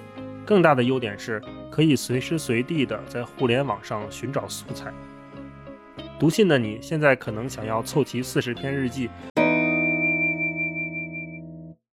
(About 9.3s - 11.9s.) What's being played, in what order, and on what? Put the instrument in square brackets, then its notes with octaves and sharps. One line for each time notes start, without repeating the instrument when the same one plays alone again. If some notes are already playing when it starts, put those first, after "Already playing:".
[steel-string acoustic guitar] E2 D#4 [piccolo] D7